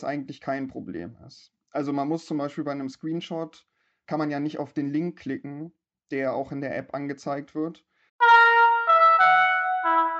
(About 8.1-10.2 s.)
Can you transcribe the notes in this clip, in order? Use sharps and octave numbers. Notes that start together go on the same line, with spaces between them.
A#4
E5
F#5
E4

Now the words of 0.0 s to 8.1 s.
eigentlich kein Problem ist. Also man muss zum Beispiel bei einem Screenshot kann man ja nicht auf den Link klicken, der auch in der App angezeigt wird.